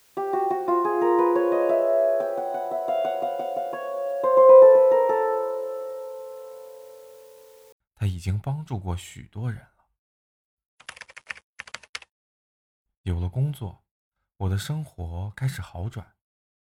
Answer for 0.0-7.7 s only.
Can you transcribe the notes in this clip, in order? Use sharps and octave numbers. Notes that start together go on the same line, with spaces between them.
G4
F#4
F#4
F4
G#4
A#4
B4
C#5
D#5
E5
G5
F#5
F#5
E5
F5
F#5
F5
F#5
F5
C#5
C5
C5
B4
A4
A4
A#4
A4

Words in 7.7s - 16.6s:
他已经帮助过许多人了。有了工作，我的生活开始好转。